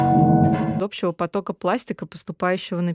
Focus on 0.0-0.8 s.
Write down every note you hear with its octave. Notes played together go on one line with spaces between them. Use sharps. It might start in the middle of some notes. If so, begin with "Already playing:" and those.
Already playing: F#1 F#5
E2 D#3 G#3
A2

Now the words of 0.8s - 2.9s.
общего потока пластика, поступающего на